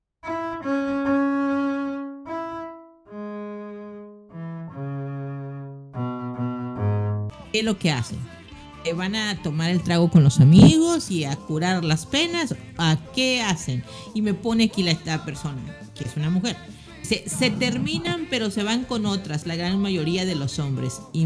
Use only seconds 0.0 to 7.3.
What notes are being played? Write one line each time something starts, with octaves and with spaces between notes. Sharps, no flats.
E4
C#4
C#4
E4
G#3
E3
C#3
B2
B2
G#2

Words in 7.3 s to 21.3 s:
¿qué es lo que hacen? Van a tomar el trago con los amigos y a curar las penas. ¿A qué hacen? Y me pone aquí la, esta persona, que es una mujer. Se, se, terminan, pero se van con otras, la gran mayoría de los hombres, y